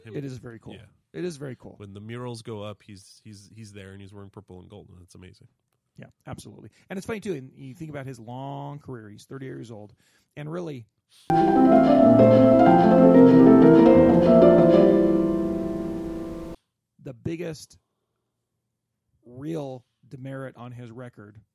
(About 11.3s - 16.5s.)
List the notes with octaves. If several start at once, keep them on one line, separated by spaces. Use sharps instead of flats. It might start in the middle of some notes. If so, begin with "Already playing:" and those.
Already playing: E3 F4 G5
G3
G5
C4
E5
A3 F5
D4 D5
E5
A#2
A3 C5
C4
E5
E4
F5
F3 G5
A3
C5
C4
A4
C3 A#4
E3 A#4
G4
A3 A4
E3 A#4
A#3 A#4
C5
E2
F3 C5
A#3 E5
F4 D5
E3 C5
G3 D5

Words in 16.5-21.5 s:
the biggest real demerit on his record.